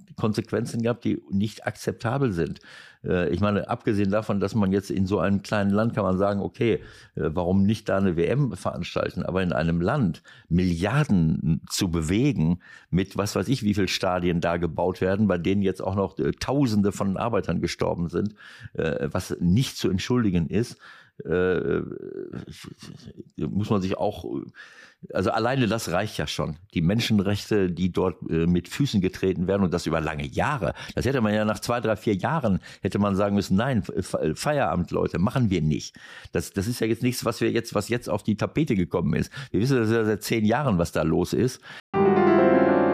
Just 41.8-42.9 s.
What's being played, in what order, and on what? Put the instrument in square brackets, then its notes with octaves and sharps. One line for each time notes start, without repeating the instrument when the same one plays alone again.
[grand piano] G2 D#3 G#3 G4
F#4
F4
E4
C4
C#4
D4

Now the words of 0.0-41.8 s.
Konsequenzen gehabt, die nicht akzeptabel sind. Äh, ich meine, abgesehen davon, dass man jetzt in so einem kleinen Land kann man sagen, okay, äh, warum nicht da eine WM veranstalten, aber in einem Land Milliarden zu bewegen mit was weiß ich, wie viel Stadien da gebaut werden, bei denen jetzt auch noch äh, Tausende von Arbeitern gestorben sind, äh, was nicht zu entschuldigen ist äh, muss man sich auch, also alleine das reicht ja schon. Die Menschenrechte, die dort äh, mit Füßen getreten werden und das über lange Jahre. Das hätte man ja nach zwei, drei, vier Jahren hätte man sagen müssen, nein, Feierabend, Leute, machen wir nicht. Das, das ist ja jetzt nichts, was wir jetzt, was jetzt auf die Tapete gekommen ist. Wir wissen das ja seit zehn Jahren, was da los ist.